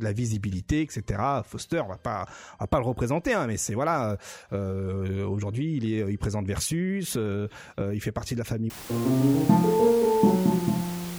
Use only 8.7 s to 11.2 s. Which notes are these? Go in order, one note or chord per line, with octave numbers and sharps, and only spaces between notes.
A#2
C3
C#3
D#3
D#3
F3
A3
A#3
A3
F#3
F3
F3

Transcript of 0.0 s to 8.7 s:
de la visibilité, etc. Foster, on va pas, on va pas le représenter, hein, mais c'est voilà. Euh, Aujourd'hui, il est, il présente Versus, euh, euh, il fait partie de la famille